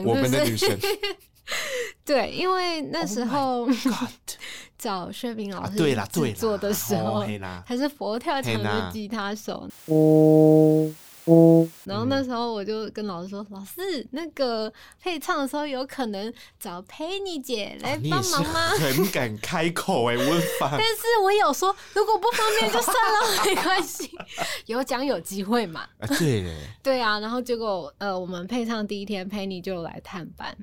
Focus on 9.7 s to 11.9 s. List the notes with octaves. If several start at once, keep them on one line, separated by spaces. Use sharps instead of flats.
D#3
E3